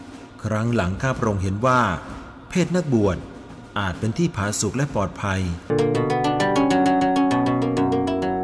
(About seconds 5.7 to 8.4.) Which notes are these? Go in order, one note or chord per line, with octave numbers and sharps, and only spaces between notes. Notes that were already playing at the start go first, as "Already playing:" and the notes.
Already playing: A#2 D3
A#3
B2
B3
D4
G3
C#4
F#3
F#3
F#3
C#4
B2
B2
A#3
F#2
A#3
E4
F#3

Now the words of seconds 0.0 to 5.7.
ครั้งหลังข้าพระองค์เห็นว่าเพศนักบวชอาจเป็นที่ผาสุกและปลอดภัย